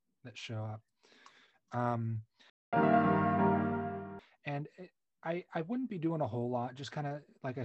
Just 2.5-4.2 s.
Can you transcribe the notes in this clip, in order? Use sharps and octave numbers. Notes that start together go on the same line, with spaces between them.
G2 D#3 G3 A#3 F5
E5
F5
G2 D#3 G3 A#3
G2 D#3 G3 A#3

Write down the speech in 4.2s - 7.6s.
and it, i i wouldn't be doing a whole lot just kind of like i